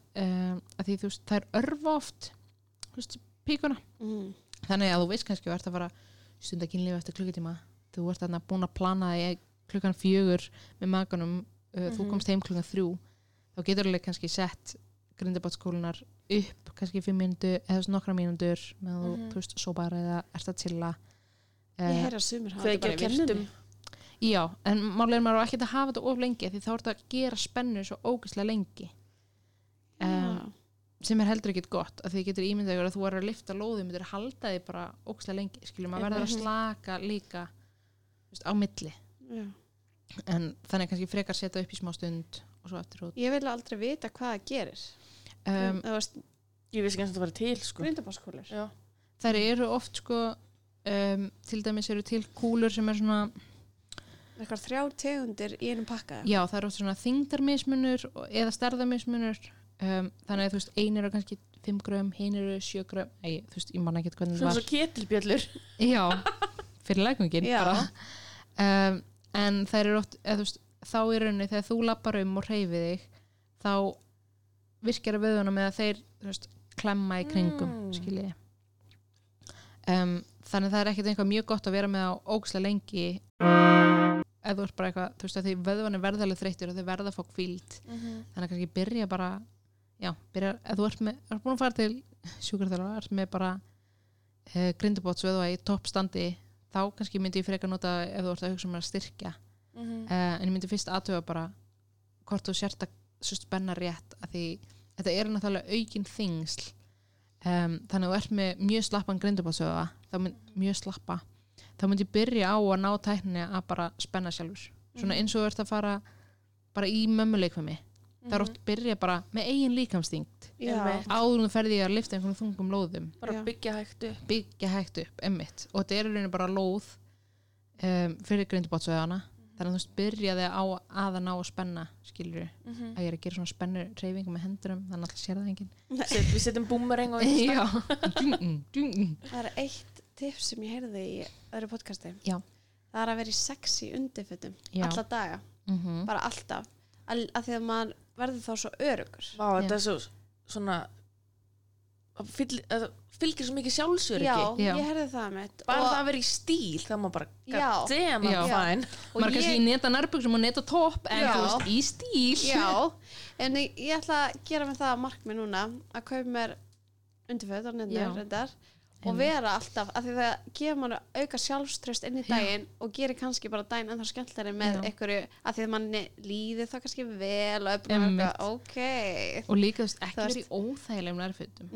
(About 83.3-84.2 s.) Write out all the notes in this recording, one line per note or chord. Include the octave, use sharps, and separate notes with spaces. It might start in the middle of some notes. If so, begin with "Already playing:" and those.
F3 D#4